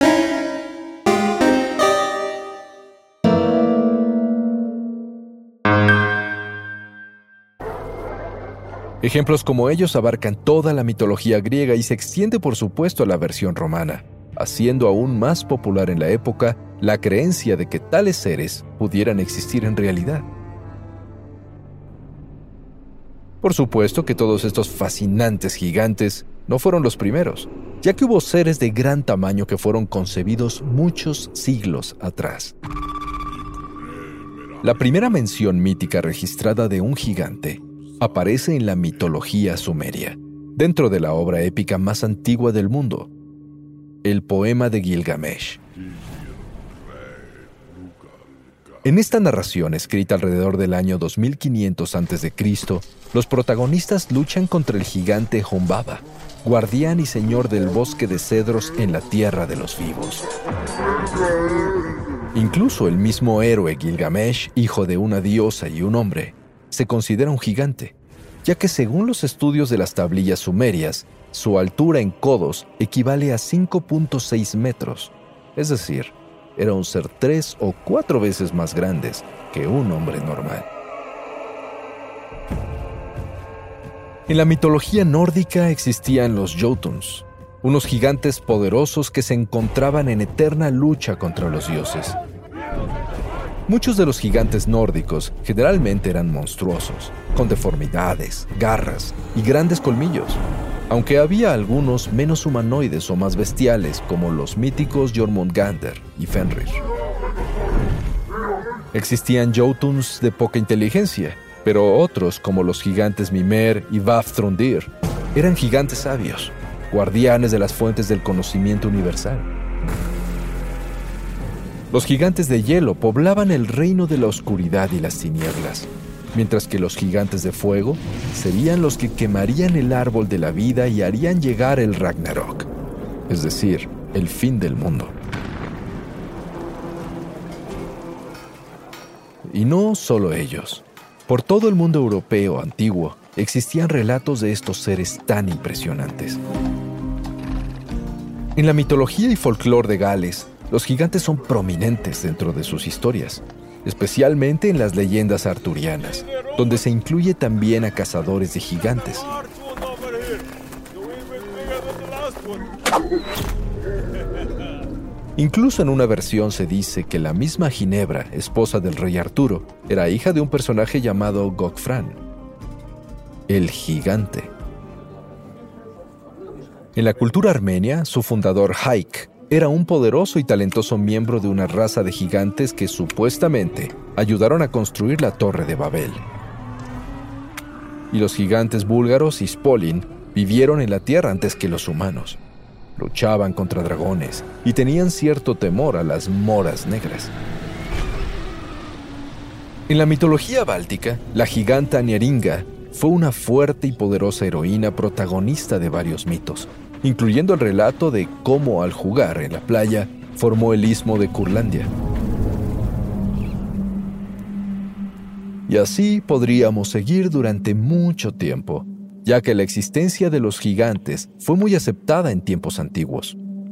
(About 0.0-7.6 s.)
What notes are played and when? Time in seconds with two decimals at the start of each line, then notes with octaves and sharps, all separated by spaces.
0.01 C#4 D#4 E4
1.06 G#3 F4 G4
1.41 C4 D#4
1.79 G4 D5 D#5
3.24 A3 A#3 E4 B4 D5 E5
5.65 G#2
5.88 G6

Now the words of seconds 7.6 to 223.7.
Ejemplos como ellos abarcan toda la mitología griega y se extiende por supuesto a la versión romana, haciendo aún más popular en la época la creencia de que tales seres pudieran existir en realidad. Por supuesto que todos estos fascinantes gigantes no fueron los primeros, ya que hubo seres de gran tamaño que fueron concebidos muchos siglos atrás. La primera mención mítica registrada de un gigante aparece en la mitología sumeria, dentro de la obra épica más antigua del mundo, el poema de Gilgamesh. En esta narración, escrita alrededor del año 2500 a.C., los protagonistas luchan contra el gigante Humbaba, guardián y señor del bosque de cedros en la tierra de los vivos. Incluso el mismo héroe Gilgamesh, hijo de una diosa y un hombre, se considera un gigante, ya que según los estudios de las tablillas sumerias, su altura en codos equivale a 5.6 metros, es decir, era un ser tres o cuatro veces más grandes que un hombre normal. En la mitología nórdica existían los Jotuns, unos gigantes poderosos que se encontraban en eterna lucha contra los dioses. Muchos de los gigantes nórdicos generalmente eran monstruosos, con deformidades, garras y grandes colmillos, aunque había algunos menos humanoides o más bestiales como los míticos Jormungandr y Fenrir. Existían Jotuns de poca inteligencia, pero otros como los gigantes Mimer y Vafthrundir eran gigantes sabios, guardianes de las fuentes del conocimiento universal. Los gigantes de hielo poblaban el reino de la oscuridad y las tinieblas, mientras que los gigantes de fuego serían los que quemarían el árbol de la vida y harían llegar el Ragnarok, es decir, el fin del mundo. Y no solo ellos. Por todo el mundo europeo antiguo existían relatos de estos seres tan impresionantes. En la mitología y folclore de Gales, los gigantes son prominentes dentro de sus historias, especialmente en las leyendas arturianas, donde se incluye también a cazadores de gigantes. Incluso en una versión se dice que la misma Ginebra, esposa del rey Arturo, era hija de un personaje llamado Gokfran, el gigante. En la cultura armenia, su fundador Haik era un poderoso y talentoso miembro de una raza de gigantes que supuestamente ayudaron a construir la Torre de Babel. Y los gigantes búlgaros y Spolin vivieron en la Tierra antes que los humanos. Luchaban contra dragones y tenían cierto temor a las moras negras. En la mitología báltica, la giganta Nieringa fue una fuerte y poderosa heroína protagonista de varios mitos, incluyendo el relato de cómo al jugar en la playa formó el istmo de Curlandia. Y así podríamos seguir durante mucho tiempo, ya que la existencia de los gigantes fue muy aceptada en tiempos antiguos.